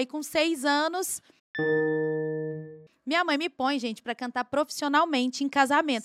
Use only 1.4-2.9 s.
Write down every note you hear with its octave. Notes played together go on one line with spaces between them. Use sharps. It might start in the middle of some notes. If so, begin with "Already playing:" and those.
D#3 A6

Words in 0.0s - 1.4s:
Aí com seis anos,